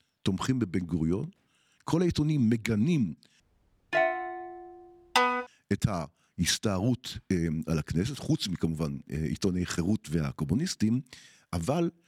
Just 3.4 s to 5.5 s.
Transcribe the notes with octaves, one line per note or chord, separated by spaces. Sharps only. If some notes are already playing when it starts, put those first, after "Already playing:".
F4 E5 F#5
B3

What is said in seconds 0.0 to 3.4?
תומכים בבן גוריון, כל העיתונים מגנים